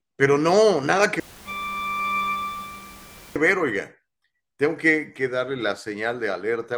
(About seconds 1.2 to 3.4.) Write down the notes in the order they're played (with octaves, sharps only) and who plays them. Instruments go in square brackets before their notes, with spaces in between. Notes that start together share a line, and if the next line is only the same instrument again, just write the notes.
[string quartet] G3 D6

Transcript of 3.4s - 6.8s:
ver, oiga. Tengo que, darle la señal de alerta.